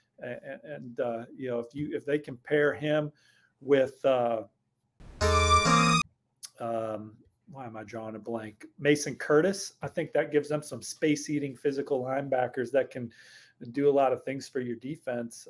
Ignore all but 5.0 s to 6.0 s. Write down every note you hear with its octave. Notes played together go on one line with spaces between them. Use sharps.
E2 G#3 D#4 A4 D6
E3 A#3 C4 C#4 D#6